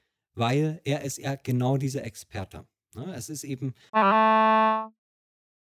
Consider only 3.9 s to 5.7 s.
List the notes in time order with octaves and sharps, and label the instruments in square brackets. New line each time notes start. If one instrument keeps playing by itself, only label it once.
[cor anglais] A3
G3
A3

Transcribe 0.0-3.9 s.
weil er ist ja genau dieser Experte. Ne? Es ist eben